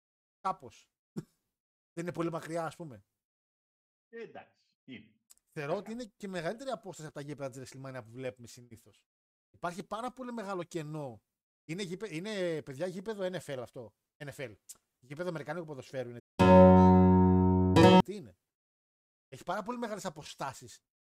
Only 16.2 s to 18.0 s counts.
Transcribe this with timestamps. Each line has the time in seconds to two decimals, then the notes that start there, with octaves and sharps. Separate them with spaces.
16.39 F#2 F#3
17.76 E3
17.83 F#3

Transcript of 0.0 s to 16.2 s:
κάπως. δεν είναι πολύ μακριά, ας πούμε. Ε, εντάξει. Είναι. Θεωρώ ότι είναι και μεγαλύτερη απόσταση από τα γήπεδα της WrestleMania που βλέπουμε συνήθως. Υπάρχει πάρα πολύ μεγάλο κενό. Είναι, γήπε, είναι παιδιά γήπεδο NFL αυτό. NFL. Γήπεδο Αμερικάνικου ποδοσφαίρου είναι.